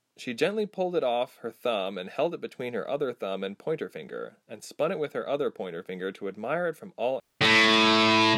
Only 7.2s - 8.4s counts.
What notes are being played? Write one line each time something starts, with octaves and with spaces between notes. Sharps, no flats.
A2